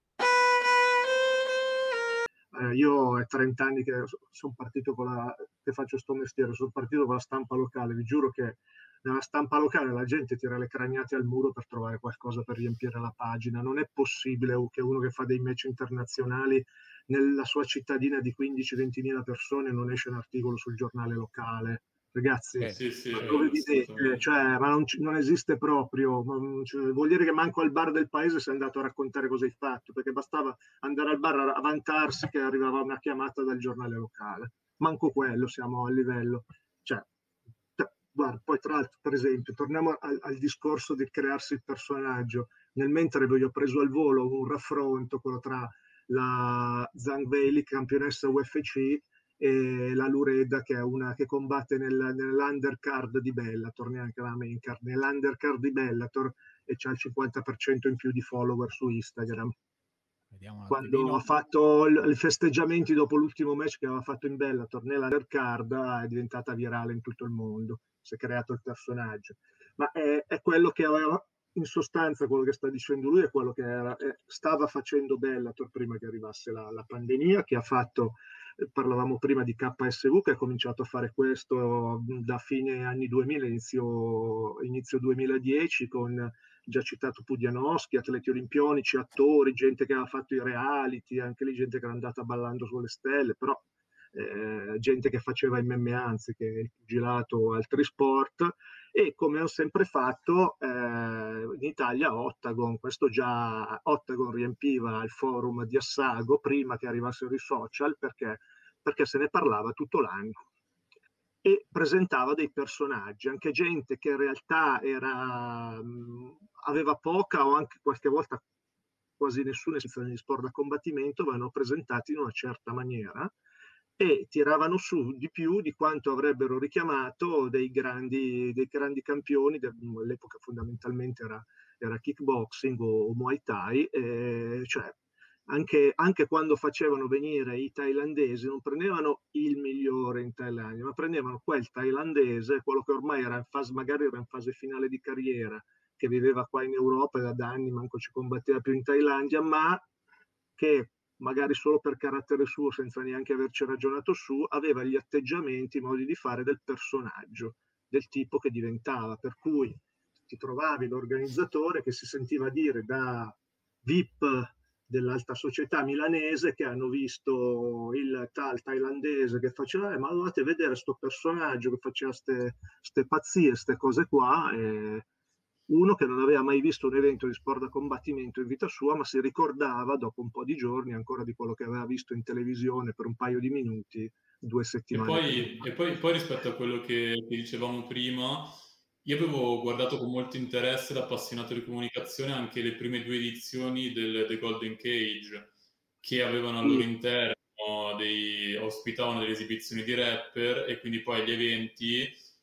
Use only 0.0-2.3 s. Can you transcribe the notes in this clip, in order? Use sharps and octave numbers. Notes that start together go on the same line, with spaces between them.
B4
B4
C5
C5
A#4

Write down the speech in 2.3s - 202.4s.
Eh, io è 30 anni che sono partito con la... che faccio sto mestiere, sono partito con la stampa locale, vi giuro che nella stampa locale la gente tira le cragnate al muro per trovare qualcosa per riempire la pagina, non è possibile che uno che fa dei match internazionali nella sua cittadina di 15-20 mila persone non esce un articolo sul giornale locale. Ragazzi, eh, sì, sì, ma dove vedete? Cioè, ma non, non, esiste proprio. Cioè, vuol dire che manco al bar del paese sei andato a raccontare cosa hai fatto, perché bastava andare al bar a vantarsi che arrivava una chiamata dal giornale locale. Manco quello siamo a livello. Cioè, guarda, poi tra l'altro, per esempio, torniamo al, al, discorso di crearsi il personaggio. Nel mentre vi ho preso al volo un raffronto, quello tra la Zhang Bailey, campionessa UFC, e la Lureda che è una che combatte nel, nell'undercard di Bellator, neanche la main card, nell'undercard di Bellator e c'ha il 50% in più di follower su Instagram. quando ha fatto i festeggiamenti dopo l'ultimo match che aveva fatto in Bella, Tornella Card, è diventata virale in tutto il mondo, si è creato il personaggio. Ma è, è quello che aveva, in sostanza, quello che sta dicendo lui è quello che era, stava facendo Bellator prima che arrivasse la, la pandemia, che ha fatto parlavamo prima di KSV che ha cominciato a fare questo da fine anni 2000, inizio, inizio 2010 con già citato Pudianowski, atleti olimpionici, attori, gente che aveva fatto i reality, anche lì gente che era andata ballando sulle stelle, però eh, gente che faceva MMA anziché il pugilato altri sport. E come ho sempre fatto eh, in Italia Ottagon, questo già Ottagon riempiva il forum di Assago prima che arrivassero i social perché, perché se ne parlava tutto l'anno. E presentava dei personaggi, anche gente che in realtà era, mh, aveva poca o anche qualche volta quasi nessuna esistenza di sport da combattimento, venivano presentati in una certa maniera e tiravano su di più di quanto avrebbero richiamato dei grandi, dei grandi campioni, all'epoca fondamentalmente era, era kickboxing o, o Muay Thai, eh, cioè anche, anche, quando facevano venire i thailandesi, non prendevano il migliore in Thailandia, ma prendevano quel thailandese, quello che ormai era in fase, magari era in fase finale di carriera, che viveva qua in Europa da, da anni, manco ci combatteva più in Thailandia, ma che magari solo per carattere suo, senza neanche averci ragionato su, aveva gli atteggiamenti, i modi di fare del personaggio, del tipo che diventava. Per cui ti trovavi l'organizzatore che si sentiva dire da VIP dell'alta società milanese che hanno visto il tal thailandese che faceva, eh, ma dovete vedere questo personaggio che faceva queste pazzie, queste cose qua. E uno che non aveva mai visto un evento di sport da combattimento in vita sua, ma si ricordava dopo un po' di giorni ancora di quello che aveva visto in televisione per un paio di minuti due settimane. E poi, e poi, poi rispetto a quello che, che dicevamo prima, io avevo guardato con molto interesse da appassionato di comunicazione anche le prime due edizioni del The Golden Cage, che avevano al loro mm. interno dei, ospitavano delle esibizioni di rapper e quindi poi gli eventi